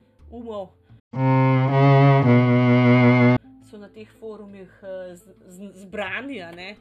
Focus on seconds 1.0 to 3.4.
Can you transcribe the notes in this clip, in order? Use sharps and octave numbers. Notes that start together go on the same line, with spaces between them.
C3
C#3
B2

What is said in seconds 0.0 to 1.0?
umov,